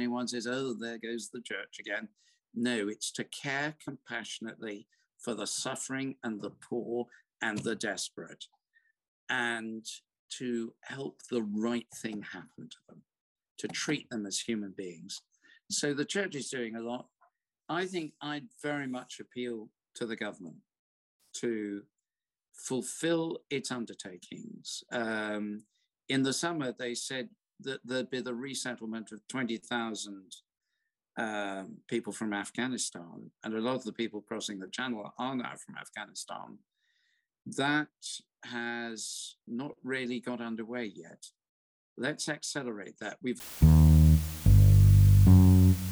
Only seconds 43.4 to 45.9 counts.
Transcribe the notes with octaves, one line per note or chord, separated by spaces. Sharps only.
D#2
G1
F#2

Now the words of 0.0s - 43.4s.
anyone says, oh, there goes the church again. No, it's to care compassionately for the suffering and the poor and the desperate and to help the right thing happen to them, to treat them as human beings. So the church is doing a lot. I think I'd very much appeal to the government to fulfill its undertakings. Um, in the summer, they said that there'd be the resettlement of 20,000 um, people from Afghanistan, and a lot of the people crossing the channel are now from Afghanistan. That has not really got underway yet. Let's accelerate that. We've